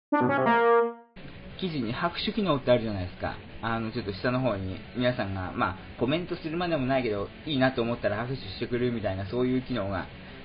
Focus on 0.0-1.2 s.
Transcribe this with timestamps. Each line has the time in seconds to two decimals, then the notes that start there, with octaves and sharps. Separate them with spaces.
0.12 D4
0.21 B2
0.29 C#4
0.37 C3
0.46 A#3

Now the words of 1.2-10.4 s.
記事に拍手機能ってあるじゃないですか。あの、ちょっと下の方に皆さんが、まあ、コメントするまでもないけど、いいなと思ったら拍手してくれるみたいな、そういう機能が